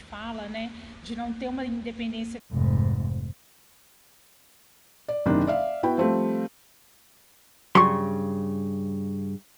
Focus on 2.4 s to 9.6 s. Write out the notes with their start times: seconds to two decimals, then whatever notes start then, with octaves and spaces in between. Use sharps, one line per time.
2.51 F1 G#2
5.08 D5
5.26 F#1 C3 D#3 D4
5.47 D5 E5 F5
5.83 B3 E4 F#4 G5 B5
5.98 F3 G3 A3 C4
7.75 G2 C#3 F#3 C6 C#6